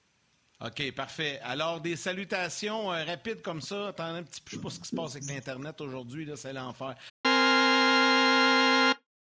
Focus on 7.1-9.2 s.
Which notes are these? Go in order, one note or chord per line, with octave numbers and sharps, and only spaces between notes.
C4 A#4 G#5 C6 F6